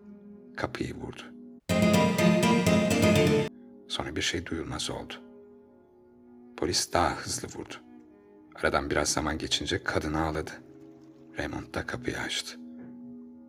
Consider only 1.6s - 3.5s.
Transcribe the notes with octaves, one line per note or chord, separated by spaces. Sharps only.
G#3 C4
G#3
G3 A#3
F3 G#3
G3 A#3
G#3 C4
A#3 D4
F3 G#3
D3
D3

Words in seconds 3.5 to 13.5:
Sonra bir şey duyulmaz oldu. Polis daha hızlı vurdu. Aradan biraz zaman geçince kadın ağladı. Raymond da kapıyı açtı.